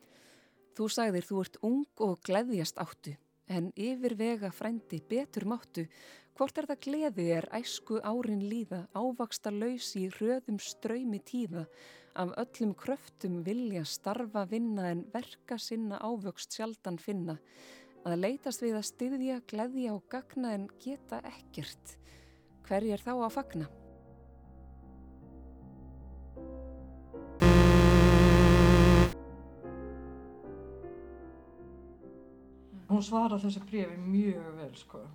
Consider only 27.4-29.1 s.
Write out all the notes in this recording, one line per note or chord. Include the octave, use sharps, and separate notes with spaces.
B1 F3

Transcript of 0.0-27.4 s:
Þú sæðir þú ert ung og gleðjast áttu, en yfir vega frændi betur máttu, hvort er það gleði er æsku árin líða, ávaksta laus í hröðum ströymi tíða, af öllum kröftum vilja starfa vinna en verka sinna ávöxt sjaldan finna, að leitast við að styðja, gleðja og gagna en geta ekkert, Hverjir þá að fagna?